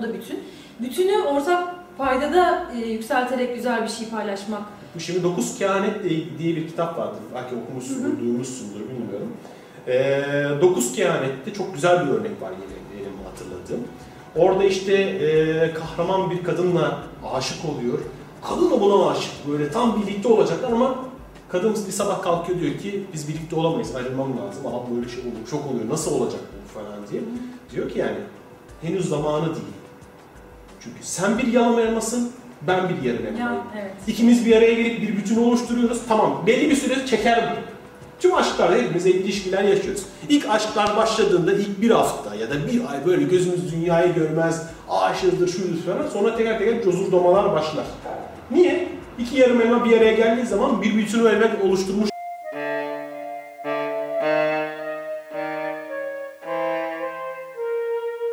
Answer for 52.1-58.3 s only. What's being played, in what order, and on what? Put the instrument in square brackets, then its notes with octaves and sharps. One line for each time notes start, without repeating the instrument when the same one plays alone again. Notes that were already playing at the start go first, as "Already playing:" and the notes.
Already playing: [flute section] F5
D#5
[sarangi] D3 [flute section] E5
[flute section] F5
F5
[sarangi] D3 [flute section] E5
[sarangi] D#3
[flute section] D#5
[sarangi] D#3 [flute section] D5
[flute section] C#5
[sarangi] E3 [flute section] C5
[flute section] C5
A#4